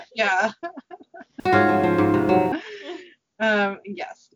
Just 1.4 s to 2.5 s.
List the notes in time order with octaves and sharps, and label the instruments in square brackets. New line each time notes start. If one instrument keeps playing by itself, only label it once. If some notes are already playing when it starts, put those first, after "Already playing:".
[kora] F#4
G#2 C#4 F4
F3
F3
G#2
C3
F#3